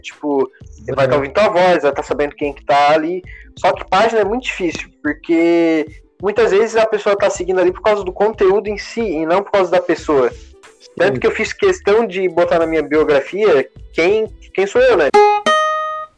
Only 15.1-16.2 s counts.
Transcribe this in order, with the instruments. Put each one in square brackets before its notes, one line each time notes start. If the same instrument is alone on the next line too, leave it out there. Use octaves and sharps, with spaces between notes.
[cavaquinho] G#4
D#5